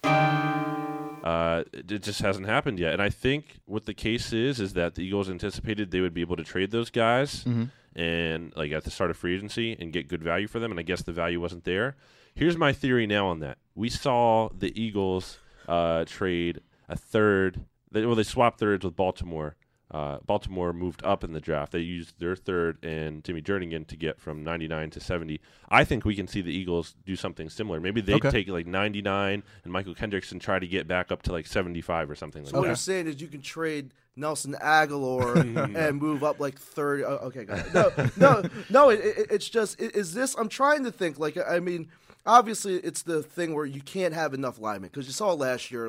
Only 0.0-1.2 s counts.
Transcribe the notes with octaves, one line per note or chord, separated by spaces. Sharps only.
D3 D#3 F#4 G5 A5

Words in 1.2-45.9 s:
uh, it, just hasn't happened yet. And I think what the case is is that the Eagles anticipated they would be able to trade those guys and like at the start of free agency and get good value for them, and I guess the value wasn't there. Here's my theory now on that: we saw the Eagles uh, trade a third. They, well, they swapped thirds with Baltimore uh, Baltimore moved up in the draft. They used their third and Timmy Jernigan to get from 99 to 70. I think we can see the Eagles do something similar. Maybe they Okay. take like 99 and Mychal Kendricks and try to get back up to like 75 or something like that. What that. you're saying is you can trade Nelson Agholor and move up like thirty. Oh, okay, got it. No, no, no. It, it, it's just i- is this? I'm trying to think. Like, I mean, obviously, it's the thing where you can't have enough linemen because you saw last year.